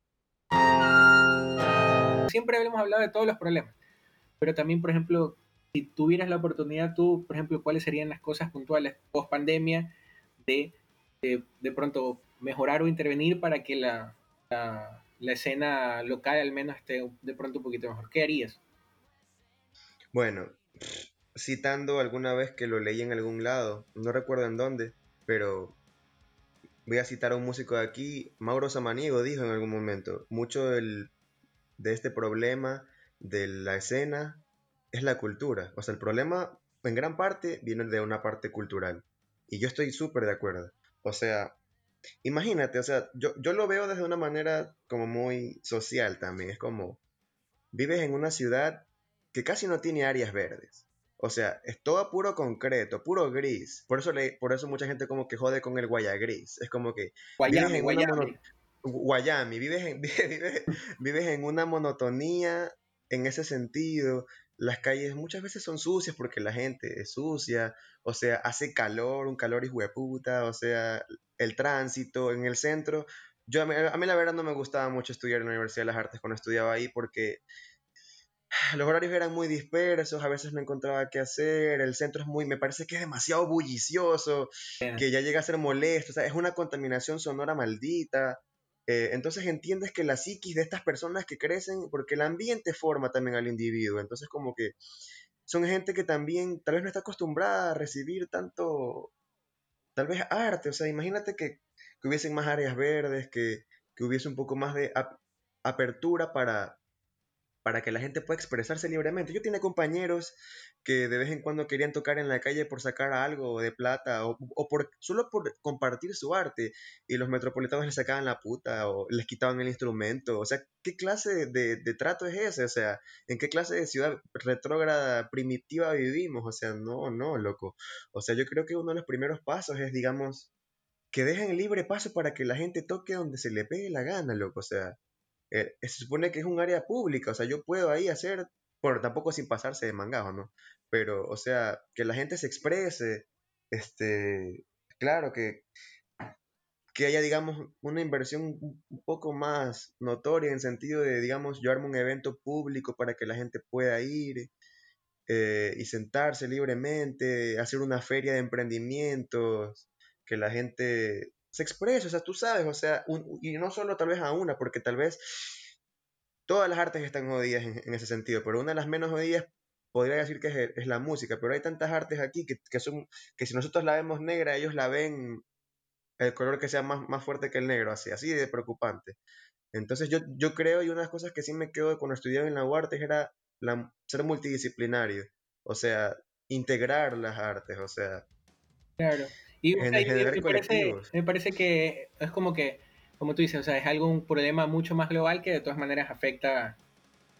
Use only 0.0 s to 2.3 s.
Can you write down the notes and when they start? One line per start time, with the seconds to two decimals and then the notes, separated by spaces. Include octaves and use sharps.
0.52 F2 C3 G#4 A#5
0.81 C5 F6
1.58 A2 C3 E3 D#5